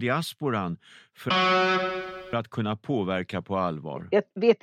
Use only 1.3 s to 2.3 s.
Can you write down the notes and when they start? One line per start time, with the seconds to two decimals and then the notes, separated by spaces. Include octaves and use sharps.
1.31 F#3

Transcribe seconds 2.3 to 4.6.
att kunna påverka på allvar? Jag vet